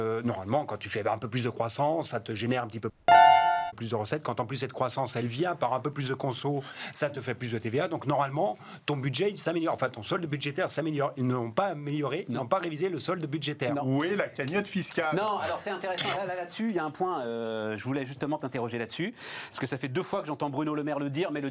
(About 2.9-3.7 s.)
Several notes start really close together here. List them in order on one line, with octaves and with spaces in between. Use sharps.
F5 A5 F#5